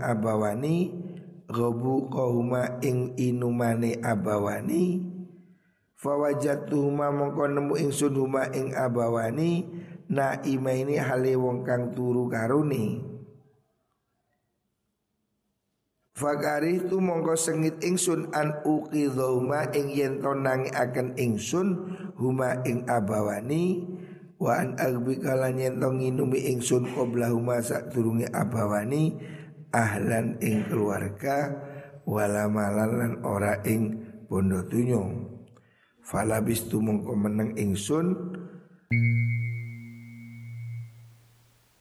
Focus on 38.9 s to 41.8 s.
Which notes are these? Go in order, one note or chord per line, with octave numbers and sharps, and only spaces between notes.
A#2 C7 C#7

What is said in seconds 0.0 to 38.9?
abawani Gobu kohuma ing inumane abawani Fawajatuhuma mongko nemu ingsun huma ing abawani. Na ima ini hale wong kang turu karuni. Fakari tu mongko sengit ingsun an uqidhuma ing yen to akan ingsun huma ing abawani. Wa an agbi kalan yen to nginumi ingsun qabla huma turungi abawani. Ahlan ing keluarga wala malan ora ing bondo tunyo falabis tu mongko meneng ingsun